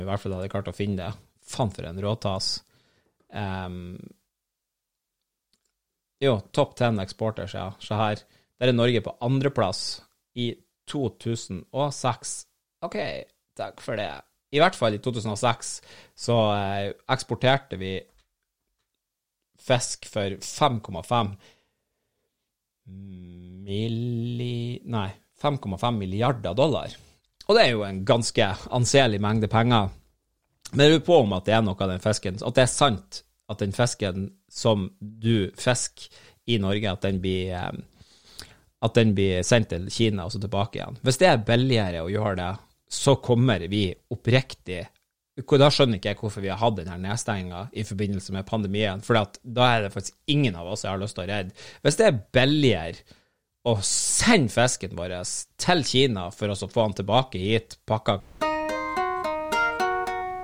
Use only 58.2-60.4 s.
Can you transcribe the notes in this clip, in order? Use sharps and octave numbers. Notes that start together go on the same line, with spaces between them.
D#4 D#5
C5
F#4
D#4
A#4 F5
F#4
F#4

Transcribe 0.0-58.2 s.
i hvert fall jeg hadde klart å finne det. Faen for en råtass. Um, jo, topp 10 exporters, ja. Se her. Der er Norge på andreplass i 2006. OK, takk for det. I hvert fall i 2006 så eh, eksporterte vi fisk for 5,5 milli... Nei, 5,5 milliarder dollar. Og det er jo en ganske anselig mengde penger. Men jeg lurer på om at det er noe av den fisken At det er sant at den fisken som du fisker i Norge, at den blir eh, at den blir sendt til Kina og så tilbake igjen. Hvis det er billigere å gjøre det, så kommer vi oppriktig Da skjønner ikke jeg hvorfor vi har hatt denne nedstenginga i forbindelse med pandemien, for da er det faktisk ingen av oss jeg har lyst til å redde. Hvis det er billigere å sende fisken vår til Kina for å få den tilbake hit pakka